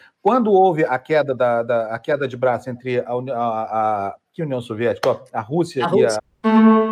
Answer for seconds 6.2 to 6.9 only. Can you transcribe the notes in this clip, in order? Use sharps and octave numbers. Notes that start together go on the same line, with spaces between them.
A3